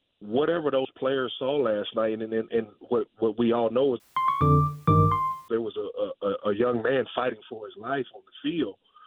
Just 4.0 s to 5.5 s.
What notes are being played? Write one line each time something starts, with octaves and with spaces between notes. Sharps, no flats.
C6
C#6
F2 D3 D6
A1 G2 D#3 D6
C6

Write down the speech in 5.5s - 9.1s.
there was a, a, a young man fighting for his life on the field.